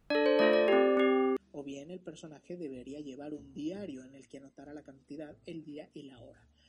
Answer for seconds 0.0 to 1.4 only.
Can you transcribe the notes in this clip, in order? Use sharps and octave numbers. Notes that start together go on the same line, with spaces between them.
D4 A4 D5
C5
A3 F4 A4 D5
D5
C4 G4
C4 G4